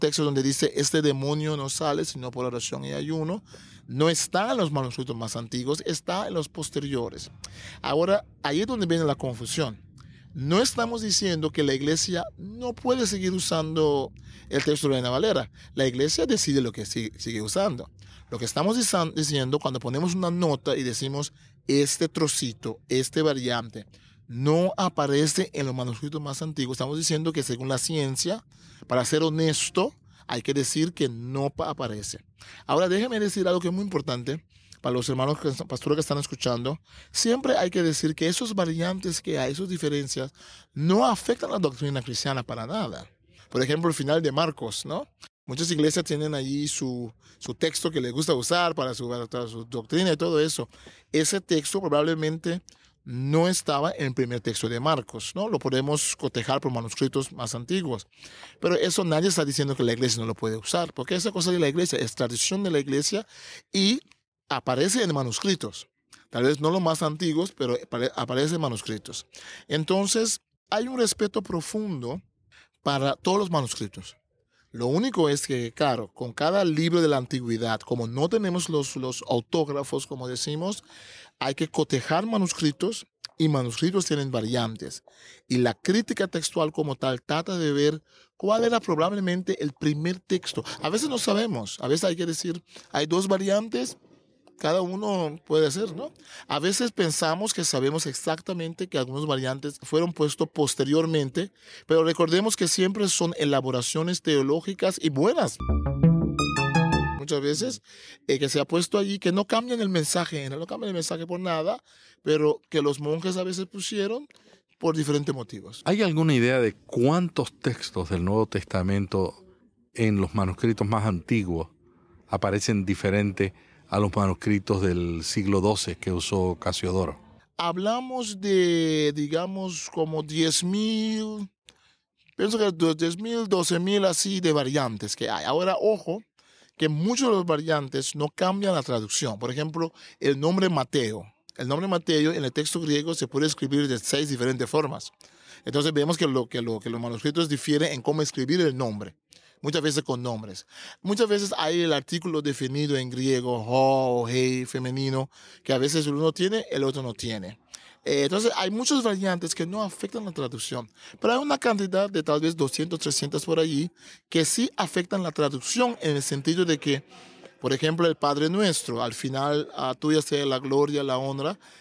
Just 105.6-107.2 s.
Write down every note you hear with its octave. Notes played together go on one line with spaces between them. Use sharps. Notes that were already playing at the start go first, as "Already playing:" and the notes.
Already playing: B1 D6
D2
C#3
E3
D2
D2 D#6
C#3 A5
E3 G#5
D2 A5